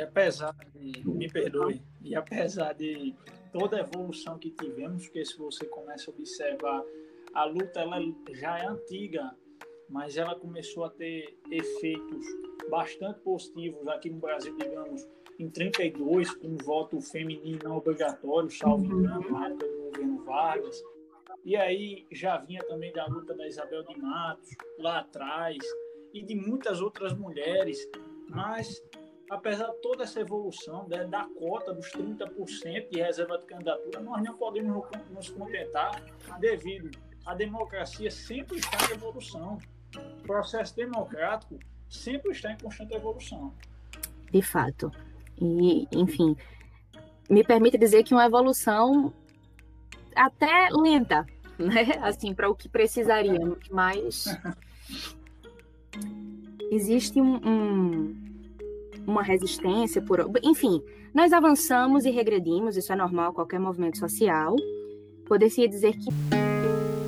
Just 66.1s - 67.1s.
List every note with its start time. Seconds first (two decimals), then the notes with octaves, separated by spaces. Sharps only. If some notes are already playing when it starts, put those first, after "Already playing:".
Already playing: D3
66.32 G#3 B3 G#4
66.64 A4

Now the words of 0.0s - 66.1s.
apesar de, me perdoe, e apesar de toda a evolução que tivemos, porque se você começa a observar, a luta ela já é antiga, mas ela começou a ter efeitos bastante positivos aqui no Brasil, digamos, em 32, com voto feminino não obrigatório, salvo engano, na época do governo Vargas. E aí já vinha também da luta da Isabel de Matos, lá atrás, e de muitas outras mulheres, mas apesar de toda essa evolução né, da cota dos 30% de reserva de candidatura, nós não podemos nos contentar devido à democracia sempre está em evolução. O processo democrático sempre está em constante evolução. De fato. E, enfim, me permite dizer que uma evolução até lenta, né? Assim, para o que precisaríamos, mas existe um, um uma resistência por. Enfim, nós avançamos e regredimos, isso é normal, qualquer movimento social. Poderia dizer que